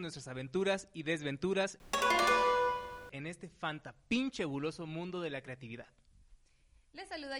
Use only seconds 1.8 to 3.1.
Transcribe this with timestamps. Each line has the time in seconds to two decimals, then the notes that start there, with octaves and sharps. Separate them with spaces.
1.93 C#5
2.02 B4
2.10 F4
2.19 D5
2.27 B4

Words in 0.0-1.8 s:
nuestras aventuras y desventuras